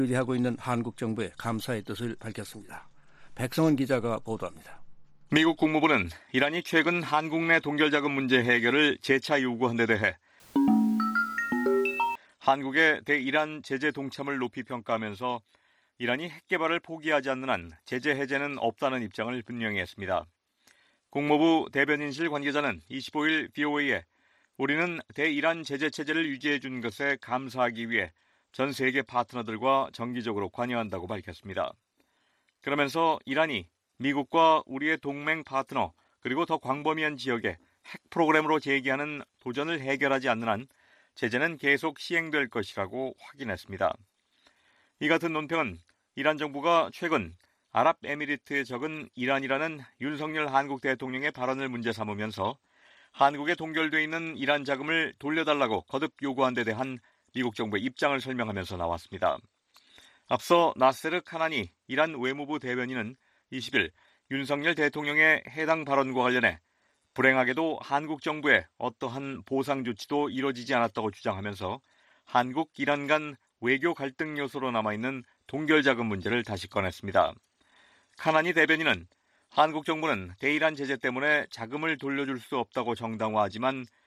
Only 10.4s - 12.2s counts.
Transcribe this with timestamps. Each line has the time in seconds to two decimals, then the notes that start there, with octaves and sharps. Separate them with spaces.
10.56 C#4
10.68 A3
11.00 E6
11.15 F6
11.38 A#6
11.52 B3
11.66 G4
11.85 E7
12.00 A#5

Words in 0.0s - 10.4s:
유지하고 있는 한국 정부에 감사의 뜻을 밝혔습니다. 백성원 기자가 보도합니다. 미국 국무부는 이란이 최근 한국 내 동결자금 문제 해결을 재차 요구한 데 대해